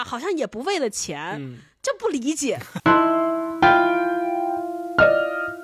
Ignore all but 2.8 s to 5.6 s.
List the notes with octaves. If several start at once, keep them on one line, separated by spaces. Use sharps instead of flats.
E4 A5 C6 F#6
F4 G5 B5
D5 D#5 F6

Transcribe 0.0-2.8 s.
好像也不为了钱，就不理解